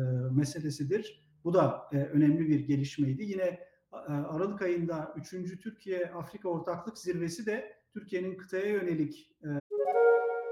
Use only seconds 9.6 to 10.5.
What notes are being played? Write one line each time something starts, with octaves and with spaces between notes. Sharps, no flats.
G#4
C#5
F#5
A#4